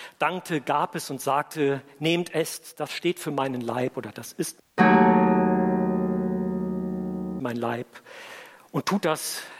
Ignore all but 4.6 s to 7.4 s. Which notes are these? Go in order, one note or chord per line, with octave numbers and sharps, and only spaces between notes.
D#2 F#3 A3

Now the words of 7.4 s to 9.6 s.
mein Leib und tut das